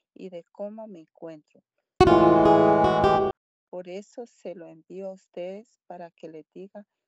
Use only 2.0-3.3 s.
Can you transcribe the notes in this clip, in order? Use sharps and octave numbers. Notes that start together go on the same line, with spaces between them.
F#4
A2 E3 G#3 F4
G#4
F#4
G4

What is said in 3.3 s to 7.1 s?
Por eso se lo envío a ustedes para que les diga